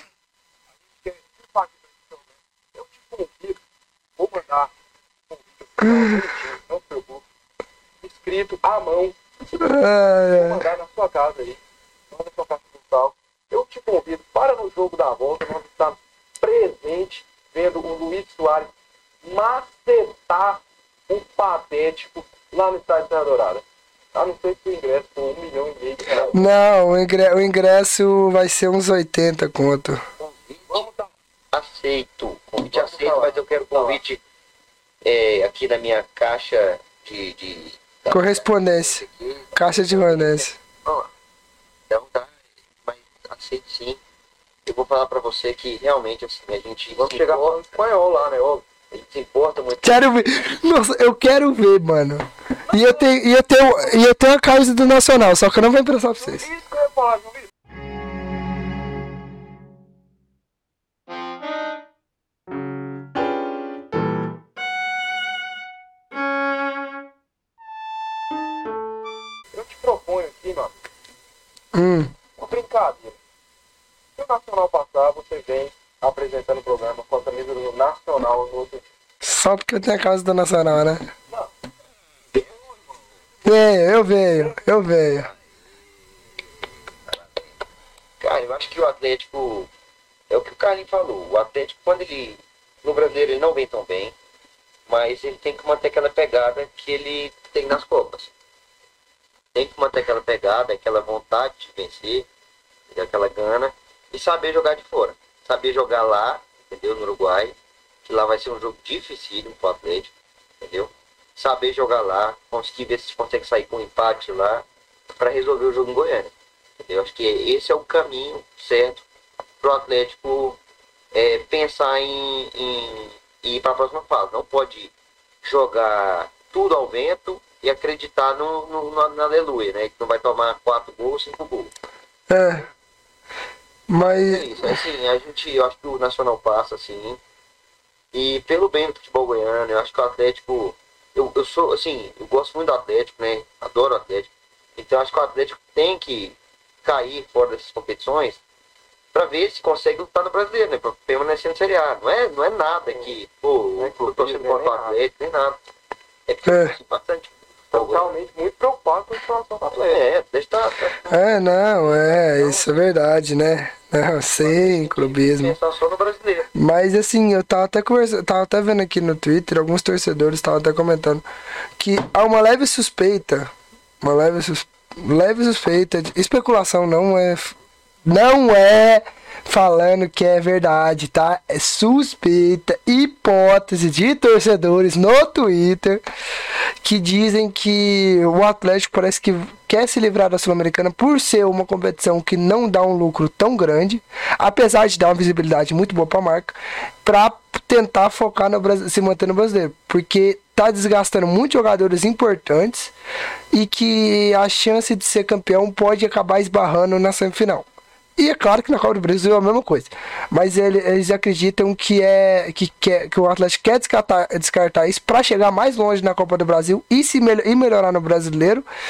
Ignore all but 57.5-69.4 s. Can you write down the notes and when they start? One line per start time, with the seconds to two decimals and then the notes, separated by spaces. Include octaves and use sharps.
57.67 C2 C#3 F#3 G#4
61.10 F3 C4
61.42 D4 D#4
62.47 C#3 F#3
63.15 C#4 D4 F4 G4 G#4 B4
63.92 A#2 E3 G3 A4
64.58 F#5
66.13 C#4
67.60 A5
68.31 D#4
68.65 A3
69.05 D6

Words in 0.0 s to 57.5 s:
Eu te convido, vou mandar um não se preocupe, escrito à mão, vou mandar na sua casa aí, manda na sua casa postal. Eu te convido para no jogo da volta, nós estamos presente vendo o Luiz Soares macetar um patético lá no estádio Serra Dourada. A não ser que o ingresso for um milhão e meio de reais. Não, o ingre- o ingresso vai ser uns 80 conto. Vamos dar aceito. Convite Vamos aceito, falar. mas eu quero convite é, aqui na minha caixa de. de Correspondência. aqui, Caixa de correspondência. então tá, mas assim sim. Eu vou falar pra você que realmente assim, a gente Vamos chegar importa, falando espanhol lá, né? Ó, a gente se importa muito. Quero ver. Nossa, eu quero ver, mano. E eu tenho, e eu tenho, e eu tenho a camisa do Nacional, só que eu não vou emprestar pra vocês. Isso que eu ia falar, Vitor.